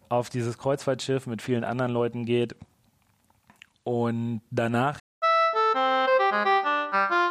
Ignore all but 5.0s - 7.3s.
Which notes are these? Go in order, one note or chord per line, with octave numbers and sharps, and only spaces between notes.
E5
A4
C4
C5
G4
G#3
G4
D4
G3
F4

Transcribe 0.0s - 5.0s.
auf dieses Kreuzfahrtschiff mit vielen anderen Leuten geht und danach